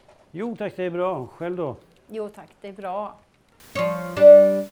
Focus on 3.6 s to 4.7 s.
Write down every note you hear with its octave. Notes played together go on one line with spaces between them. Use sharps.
F3 C#5
G3 D4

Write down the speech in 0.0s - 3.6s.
Jo tack, det är bra. Själv då? Jo tack, det är bra.